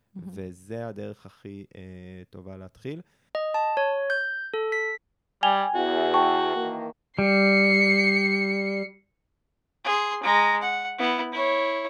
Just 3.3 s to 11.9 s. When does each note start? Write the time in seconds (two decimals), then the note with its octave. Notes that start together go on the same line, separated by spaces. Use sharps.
3.35 D#5
3.54 A5
3.77 C#5
4.10 G6
4.54 A4
4.72 B6
5.43 G3 G5 G#5 F7 G7
5.75 E2 F#4
6.14 G5 A5 C#6
6.55 D#3 E3 A#3
7.19 G3 C7 C#7
9.85 G#4 C6
10.23 G#3 A#5
10.61 F#5
10.99 B3 E4
11.32 E4 C#5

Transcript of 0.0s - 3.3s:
וזה הדרך הכי אה, טובה להתחיל.